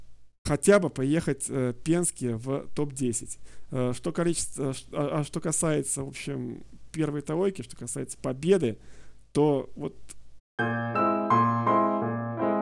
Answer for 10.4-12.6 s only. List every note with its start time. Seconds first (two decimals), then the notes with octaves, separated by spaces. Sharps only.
10.59 A#2 G6
10.94 G#3 C4 E4 E6
11.30 A#2 C6
11.66 G#3 C4 E4 C6
12.02 A#2
12.37 G#3 C4 E4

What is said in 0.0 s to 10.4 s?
хотя бы поехать э, Пенске в топ-10. Э, что, количество, а, а что касается, в общем, первой тройки, что касается победы, то вот